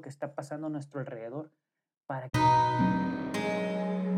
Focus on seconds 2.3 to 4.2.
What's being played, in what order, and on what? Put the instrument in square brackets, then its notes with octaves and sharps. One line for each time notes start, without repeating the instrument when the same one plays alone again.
[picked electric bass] B2 [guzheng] D#4 B4
[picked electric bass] F#3 C4 D4
[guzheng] G#3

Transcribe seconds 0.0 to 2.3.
que está pasando a nuestro alrededor para